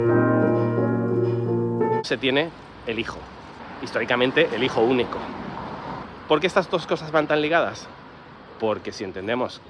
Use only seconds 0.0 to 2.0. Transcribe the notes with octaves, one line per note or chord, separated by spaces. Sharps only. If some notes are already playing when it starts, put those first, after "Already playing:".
Already playing: A#2 A#4
G3 C4 D#4
A#2 A#4
F#3 A#3 C#4
A#2
F3 A#3
B2 A4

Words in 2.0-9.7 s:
se tiene el hijo, históricamente el hijo único. ¿Por qué estas dos cosas van tan ligadas? Porque si entendemos